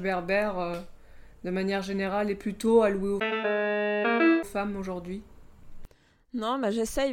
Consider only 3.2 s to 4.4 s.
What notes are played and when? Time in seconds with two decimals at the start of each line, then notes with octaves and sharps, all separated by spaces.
3.21 A3
3.32 A3
3.44 G#3
4.04 A#3
4.20 E4